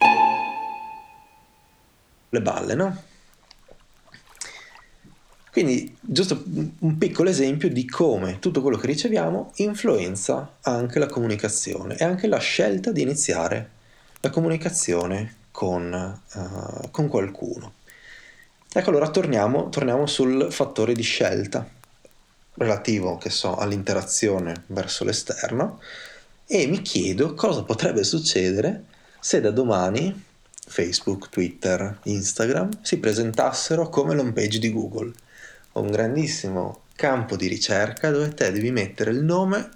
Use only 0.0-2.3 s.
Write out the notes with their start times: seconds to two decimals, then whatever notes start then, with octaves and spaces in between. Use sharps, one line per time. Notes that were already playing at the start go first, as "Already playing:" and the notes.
0.01 G#5 A5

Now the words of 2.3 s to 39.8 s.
le balle, no? Quindi, giusto un piccolo esempio di come tutto quello che riceviamo influenza anche la comunicazione e anche la scelta di iniziare la comunicazione con, uh, con qualcuno. Ecco, allora torniamo, torniamo, sul fattore di scelta relativo, che so, all'interazione verso l'esterno e mi chiedo cosa potrebbe succedere se da domani Facebook, Twitter, Instagram si presentassero come l'home page di Google, un grandissimo campo di ricerca dove te devi mettere il nome